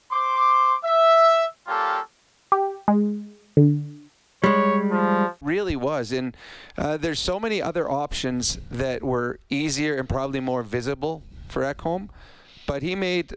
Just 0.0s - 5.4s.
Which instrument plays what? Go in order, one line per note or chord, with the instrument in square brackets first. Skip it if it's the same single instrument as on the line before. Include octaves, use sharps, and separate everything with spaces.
[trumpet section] C5 C6 D6
E5
G3 A#3 C#4 F4 G4 A4
[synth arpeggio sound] G4
G#3
D3
[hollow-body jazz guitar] G3 G#3 [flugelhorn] C#5
[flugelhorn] F3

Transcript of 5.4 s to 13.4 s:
really was. And uh, there's so many other options that were easier and probably more visible for Ekholm. But he made